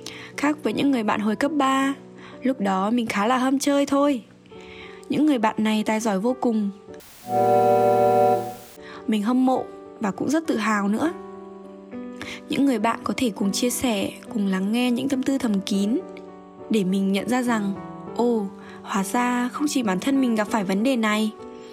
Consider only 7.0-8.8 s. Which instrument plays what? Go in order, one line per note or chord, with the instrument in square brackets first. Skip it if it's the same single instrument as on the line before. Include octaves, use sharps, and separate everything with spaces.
[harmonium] A#2 G3 B3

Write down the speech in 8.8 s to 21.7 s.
mình hâm mộ và cũng rất tự hào nữa. Những người bạn có thể cùng chia sẻ, cùng lắng nghe những tâm tư thầm kín để mình nhận ra rằng, ồ, hóa ra không chỉ bản thân mình gặp phải vấn đề này.